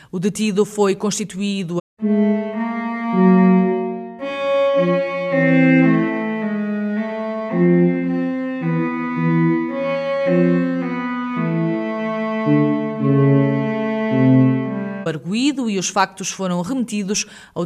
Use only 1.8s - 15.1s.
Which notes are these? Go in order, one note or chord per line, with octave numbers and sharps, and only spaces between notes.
G#3 A3
A#3
F#3
C#4
F3 C#4
E3 C4
A3
G#3
A3
F3 C4
C4
E3 B3
E3
C#4
F3 C4
B3
E3 A3
D3
C#3 A3
C3
G3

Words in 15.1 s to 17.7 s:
arguído e os factos foram remetidos ao